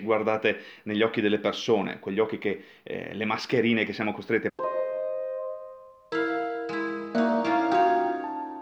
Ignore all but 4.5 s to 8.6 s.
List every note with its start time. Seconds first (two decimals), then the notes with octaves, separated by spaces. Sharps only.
4.59 C5 D#5
6.12 E4 A#4 F5
6.69 G#3 E4
7.15 A#3 D#4 F#4 D5 E5
7.44 A#3 C#4 E4 F4
7.71 D#4 F4 F#4 C#5 G5
8.24 A5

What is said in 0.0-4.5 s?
guardate negli occhi delle persone, quegli occhi che eh, le mascherine che siamo costretti a